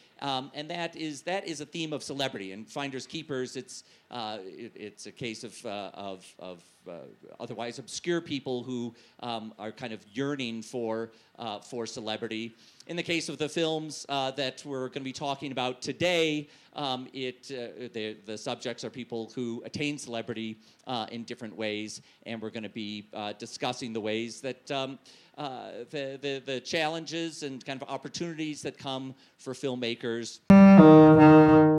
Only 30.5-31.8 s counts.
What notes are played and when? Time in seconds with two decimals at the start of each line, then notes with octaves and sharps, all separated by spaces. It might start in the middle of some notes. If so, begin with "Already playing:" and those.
Already playing: G3
30.79 D#3
31.18 D#3